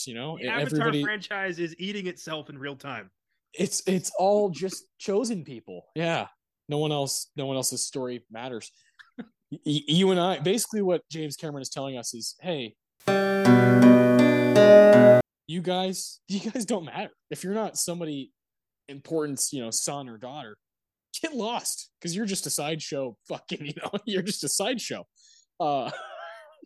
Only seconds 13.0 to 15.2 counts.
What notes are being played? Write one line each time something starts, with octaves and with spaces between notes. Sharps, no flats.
G3
B2
B2
D4
G#3
B2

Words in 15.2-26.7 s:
you guys, you guys don't matter if you're not somebody important, you know, son or daughter. Get lost because you're just a sideshow. Fucking, you know, you're just a sideshow. Uh,